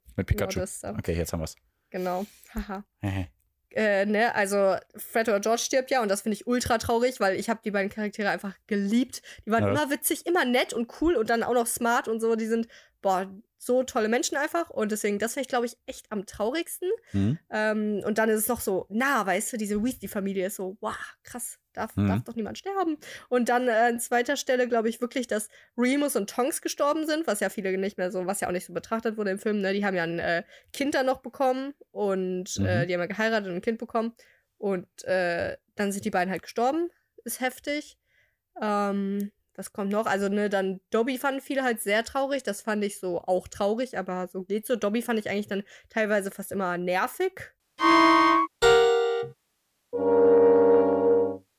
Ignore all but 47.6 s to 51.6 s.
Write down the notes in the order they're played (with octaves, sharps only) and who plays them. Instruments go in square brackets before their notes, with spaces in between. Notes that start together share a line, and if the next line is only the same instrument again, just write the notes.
[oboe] D#4 [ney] E4 [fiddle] C6 [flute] C#6
[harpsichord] G4 A#4 F5 F#5
[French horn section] G2 C#4 A#4